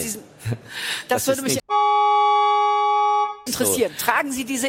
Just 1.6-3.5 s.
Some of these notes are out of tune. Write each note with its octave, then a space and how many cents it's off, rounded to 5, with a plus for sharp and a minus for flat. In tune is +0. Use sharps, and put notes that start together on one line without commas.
G#4 +0 C#6 +45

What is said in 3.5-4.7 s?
interessieren. So. Tragen Sie diese